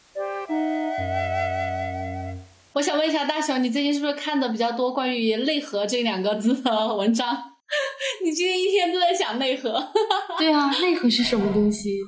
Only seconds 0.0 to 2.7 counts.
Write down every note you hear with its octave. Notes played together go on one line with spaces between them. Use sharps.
G4 C5 D5
D#4 D#5 E5 F#5
F#2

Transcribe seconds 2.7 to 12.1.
我想问一下大雄，你最近是不是看的比较多关于内核这两个字的文章？你今天一天都在想内核。对啊，内核是什么东西？